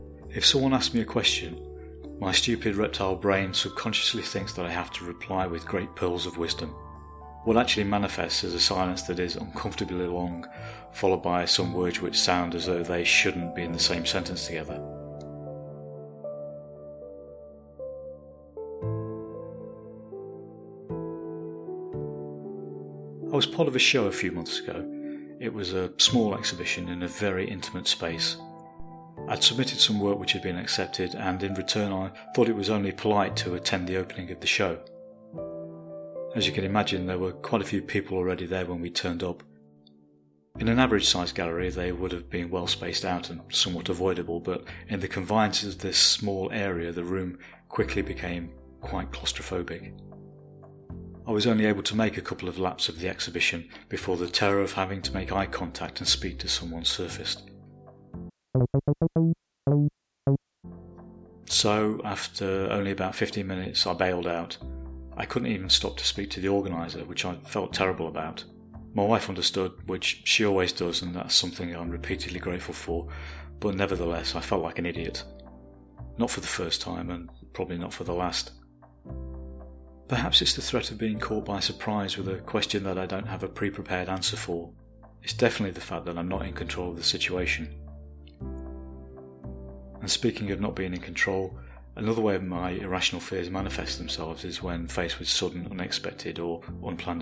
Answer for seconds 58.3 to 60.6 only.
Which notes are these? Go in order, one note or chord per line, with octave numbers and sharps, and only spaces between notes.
C3
B2
C#3
D3
E3
E3
C#3
D3
C#3